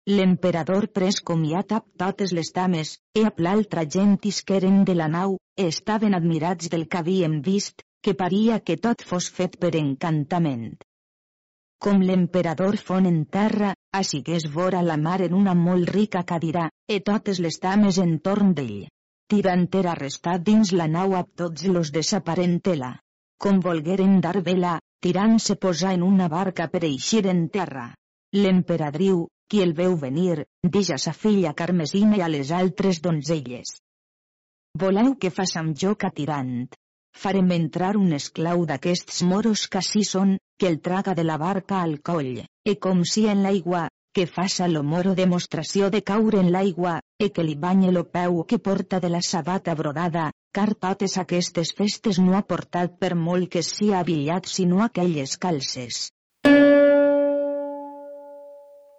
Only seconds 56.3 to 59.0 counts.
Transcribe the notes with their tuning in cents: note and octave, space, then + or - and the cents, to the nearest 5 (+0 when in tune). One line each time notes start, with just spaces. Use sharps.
D4 -45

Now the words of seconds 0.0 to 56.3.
l'emperador pres comiat amb totes les dames, e amb l'altra gentis que eren de la nau, e estaven admirats del que havíem vist, que paria que tot fos fet per encantament com l'emperador fon en terra, assigués vora la mar en una molt rica cadira, e totes les dames entorn d'ell. Tirant era arrestat dins la nau amb tots los de sa parentela. Com volgueren dar vela, tirant se posar en una barca per eixir en terra. L'emperadriu, qui el veu venir, dix a sa filla Carmesina i a les altres donzelles. Voleu que façam joc a tirant, farem entrar un esclau d'aquests moros que així són, que el traga de la barca al coll, e com si en l'aigua, que faça lo moro demostració de caure en l'aigua, e que li banye lo peu que porta de la sabata brodada, car totes aquestes festes no ha portat per molt que sia avillat sinó aquelles calces.